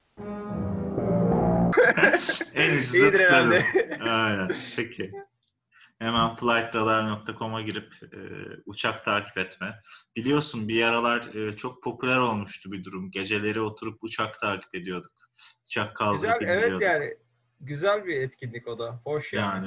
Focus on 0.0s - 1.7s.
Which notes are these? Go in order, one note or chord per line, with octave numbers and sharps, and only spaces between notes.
G#3
E2 G2 C#3
A#2 C#3 F3 G3
A#1